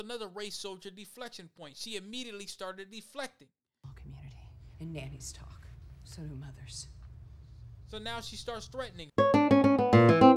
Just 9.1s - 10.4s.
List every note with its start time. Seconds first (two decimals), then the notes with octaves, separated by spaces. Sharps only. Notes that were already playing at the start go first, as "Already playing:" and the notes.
9.18 C#5
9.34 D4
9.51 C#4
9.64 C#4
9.79 B3
9.93 A#2
10.09 E3
10.21 C4